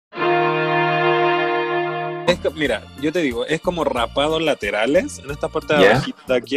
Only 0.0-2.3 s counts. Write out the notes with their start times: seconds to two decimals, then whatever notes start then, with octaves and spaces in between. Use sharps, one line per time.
0.16 D#3 F4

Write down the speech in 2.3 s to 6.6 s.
es mira, yo te digo, es como rapados laterales en esta parte abajito, de aquí